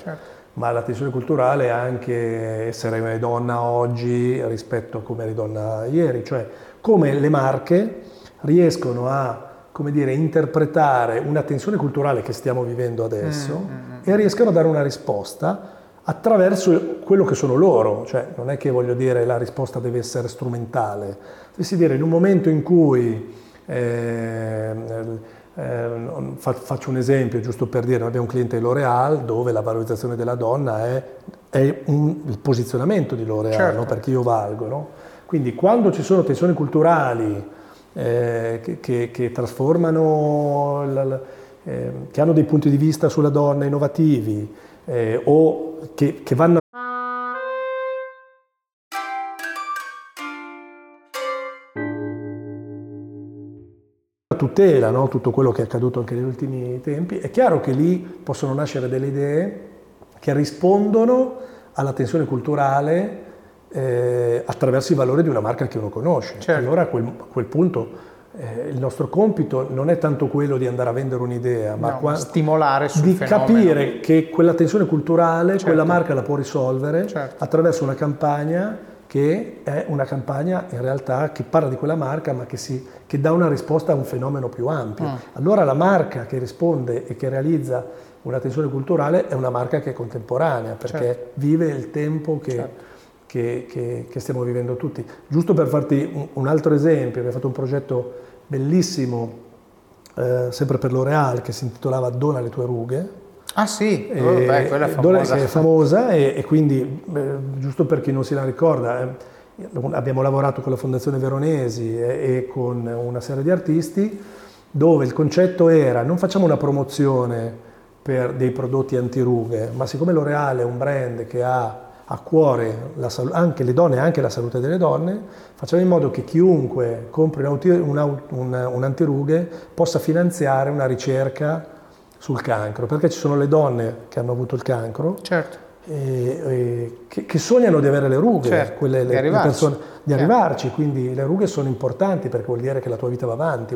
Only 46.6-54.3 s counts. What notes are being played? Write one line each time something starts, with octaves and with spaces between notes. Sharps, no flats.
B3
C5
E4 G4 G5 C6
E4 G6
D6
C#6 G6
D4 F4
C#4 C5 D5 C6
A2 D4 F4 G#4 G6 B6